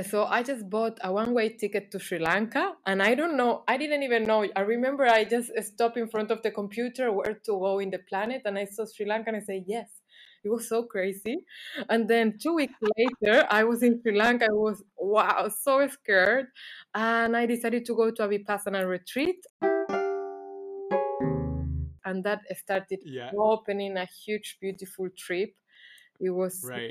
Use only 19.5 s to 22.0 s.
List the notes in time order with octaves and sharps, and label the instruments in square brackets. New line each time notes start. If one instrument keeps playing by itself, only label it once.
[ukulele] E4 G4
[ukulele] D4 F5 [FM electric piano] G4
[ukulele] G#4 B4 C#5
[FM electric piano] D#2 C3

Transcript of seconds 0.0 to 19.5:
So I just bought a one way ticket to Sri Lanka. And I don't know, I didn't even know. I remember I just stopped in front of the computer where to go in the planet. And I saw Sri Lanka and I said, yes. It was so crazy. And then two weeks later, I was in Sri Lanka. I was, wow, so scared. And I decided to go to a Vipassana retreat.